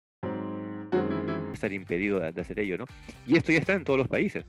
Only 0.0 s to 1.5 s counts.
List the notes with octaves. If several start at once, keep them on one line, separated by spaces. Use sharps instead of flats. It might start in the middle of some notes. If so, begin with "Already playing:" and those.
G#2 F#3 C4
F#2 D#3 F#3 G#3 C4 F#4
E3 E4
E3 E4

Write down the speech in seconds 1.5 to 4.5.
estar impedido de, hacer ello, ¿no? Y esto ya está en todos los países,